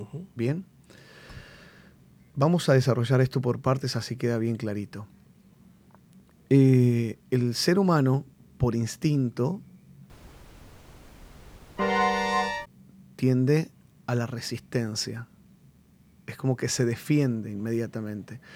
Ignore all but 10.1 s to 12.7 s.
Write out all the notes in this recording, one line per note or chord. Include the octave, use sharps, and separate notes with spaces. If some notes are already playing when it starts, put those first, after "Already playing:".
G3 A#4 B4 D5 F#5 A5 A#5 C6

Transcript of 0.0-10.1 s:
¿Bien? Vamos a desarrollar esto por partes así queda bien clarito. Eh, el ser humano, por instinto,